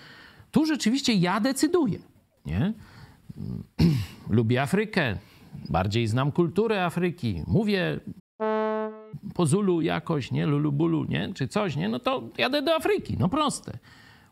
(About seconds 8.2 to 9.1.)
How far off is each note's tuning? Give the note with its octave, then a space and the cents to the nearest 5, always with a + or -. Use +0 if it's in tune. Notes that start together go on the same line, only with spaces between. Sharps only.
A3 -25